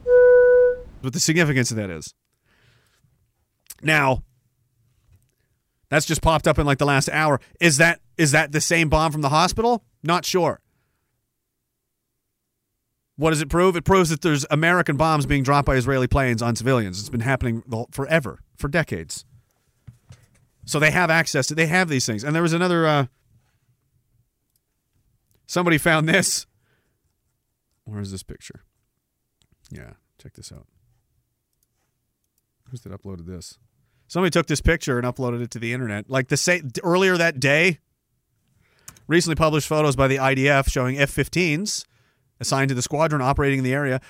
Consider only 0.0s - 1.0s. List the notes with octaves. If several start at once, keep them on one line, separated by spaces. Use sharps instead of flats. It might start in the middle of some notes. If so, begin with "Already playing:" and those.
B4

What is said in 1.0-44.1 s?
what the significance of that is. Now, that's just popped up in like the last hour. Is that is that the same bomb from the hospital? Not sure. What does it prove? It proves that there's American bombs being dropped by Israeli planes on civilians. It's been happening forever, for decades. So they have access to. They have these things. And there was another. Uh, somebody found this. Where's this picture? Yeah, check this out. Who's that uploaded this? Somebody took this picture and uploaded it to the internet. Like the same earlier that day. Recently published photos by the IDF showing F-15s assigned to the squadron operating in the area